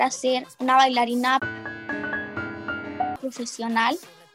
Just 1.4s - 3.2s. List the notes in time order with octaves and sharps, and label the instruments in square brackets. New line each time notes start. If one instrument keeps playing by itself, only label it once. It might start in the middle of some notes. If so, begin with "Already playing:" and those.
[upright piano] A2 [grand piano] F#6
[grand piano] G#6
[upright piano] G#3 D4 [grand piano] G#6
[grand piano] F#6
G#6
[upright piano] A2 [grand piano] F6
[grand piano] F6
[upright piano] G#3 D4
[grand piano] F#5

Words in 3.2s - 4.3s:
profesional,